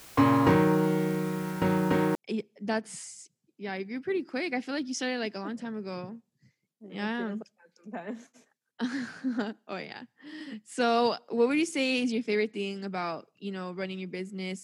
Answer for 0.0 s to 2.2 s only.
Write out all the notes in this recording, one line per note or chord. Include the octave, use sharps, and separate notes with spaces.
A#2 C#3
D#3 F#3
D#3 F#3
D#3 F#3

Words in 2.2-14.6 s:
That's yeah, you grew pretty quick. I feel like you started like a long time ago. Yeah. Sometimes. oh yeah. So, what would you say is your favorite thing about, you know, running your business